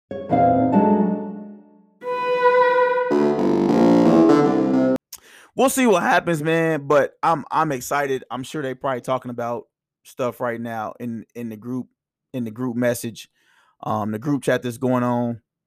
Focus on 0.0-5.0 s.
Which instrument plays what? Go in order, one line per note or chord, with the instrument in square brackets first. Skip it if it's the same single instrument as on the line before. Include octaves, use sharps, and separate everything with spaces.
[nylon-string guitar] C#5
E2 A#2 A#3 C4 D#4 F5
F#3 G#3 A3 D4 F#4 A5
[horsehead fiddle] B4
[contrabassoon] D2
G1
A#1
E2
D3
C2
C3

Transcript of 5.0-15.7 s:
we'll see what happens, man. But I'm I'm excited. I'm sure they probably talking about stuff right now in in the group in the group message, um, the group chat that's going on.